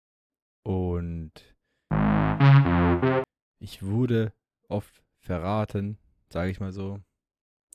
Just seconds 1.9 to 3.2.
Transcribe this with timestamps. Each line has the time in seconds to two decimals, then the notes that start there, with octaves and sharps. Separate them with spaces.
1.91 G#1
2.40 C#3
2.65 F2
3.02 C3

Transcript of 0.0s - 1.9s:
und